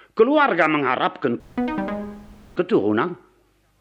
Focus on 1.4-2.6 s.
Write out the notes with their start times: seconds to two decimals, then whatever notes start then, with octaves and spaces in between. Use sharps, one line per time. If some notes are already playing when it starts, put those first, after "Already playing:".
1.58 B3
1.68 D#4
1.78 G3
1.88 G#3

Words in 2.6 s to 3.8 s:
keturunan.